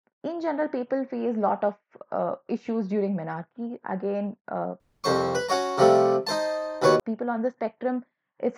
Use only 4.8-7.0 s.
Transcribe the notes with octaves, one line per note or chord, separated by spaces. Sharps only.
C2 F2 C5 C#6
B4
C#4 F#4 C#5 A#5
C3 F3 G3 A3
D#4 C5 A5
D#2 B2 B4 C#5 C#6